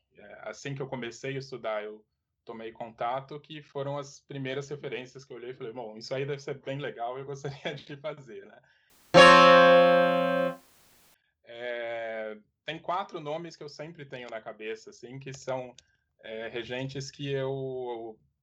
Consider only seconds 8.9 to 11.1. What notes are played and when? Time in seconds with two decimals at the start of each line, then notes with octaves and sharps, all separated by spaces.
9.14 F3 C4 C#5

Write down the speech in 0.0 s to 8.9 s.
é, assim que eu comecei a estudar, eu tomei contato, que foram as primeiras referências que eu olhei e falei, bom, isso aí deve ser bem legal, eu gostaria de fazer, né?